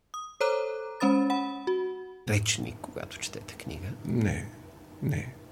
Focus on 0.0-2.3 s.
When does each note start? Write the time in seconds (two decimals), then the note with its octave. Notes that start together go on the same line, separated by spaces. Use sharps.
0.14 D#6
0.40 A4 C5 C#5 A#5 D6 F#6
1.00 G#3 C#4 C5 B5 D#6 A6
1.30 F#5 B5
1.67 F#4